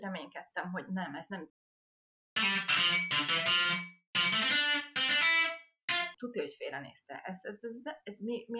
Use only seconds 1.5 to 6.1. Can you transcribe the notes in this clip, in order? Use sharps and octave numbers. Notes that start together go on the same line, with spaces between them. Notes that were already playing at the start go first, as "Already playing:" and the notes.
A3
G3
F3
D3
E3
F3
F3
A3
C4
D4
C4
D4
E4
F4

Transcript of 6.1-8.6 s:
tudja, hogy félrenézte. Ez, ez, ez, ez mi, mi,